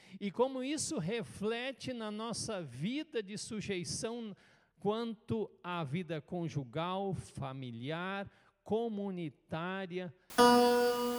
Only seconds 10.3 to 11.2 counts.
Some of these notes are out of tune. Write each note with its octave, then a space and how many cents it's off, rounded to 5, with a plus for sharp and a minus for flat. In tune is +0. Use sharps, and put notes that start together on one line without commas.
B3 -30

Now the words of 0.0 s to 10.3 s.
e como isso reflete na nossa vida de sujeição quanto à vida conjugal, familiar, comunitária